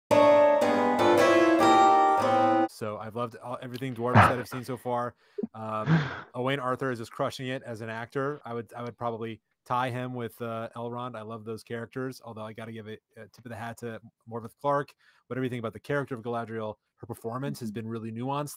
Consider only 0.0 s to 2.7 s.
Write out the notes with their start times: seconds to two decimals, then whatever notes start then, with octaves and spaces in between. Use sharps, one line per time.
0.11 A3 D4 A#4 C#5 D#5
0.61 G2 G#3 B3
0.99 G2 C3 F4 A4 B4
1.18 E4 F4 C5 C#5 D#5 E5
1.59 D#4 G4 A4 A#4
2.17 A2 B3 C4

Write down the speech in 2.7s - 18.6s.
So I've loved all, everything dwarves that I've seen so far. Um, Owain Arthur is just crushing it as an actor. I would I would probably tie him with uh, Elrond. I love those characters. Although I got to give a, a tip of the hat to Morfydd Clark. But everything about the character of Galadriel, her performance has been really nuanced.